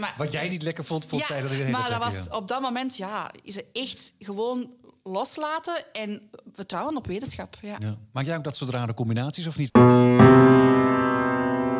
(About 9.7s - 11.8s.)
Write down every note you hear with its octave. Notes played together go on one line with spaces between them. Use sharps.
B2
C3